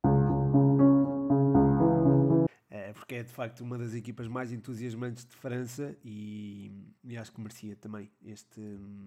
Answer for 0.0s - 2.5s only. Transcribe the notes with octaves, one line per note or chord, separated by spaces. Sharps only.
C#2
C#2
C#3
C#4
C#4
C#3
C#2
E3
C#3
E3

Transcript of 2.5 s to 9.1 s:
É, porque é de facto uma das equipas mais entusiasmantes de França e, e, acho que merecia também este,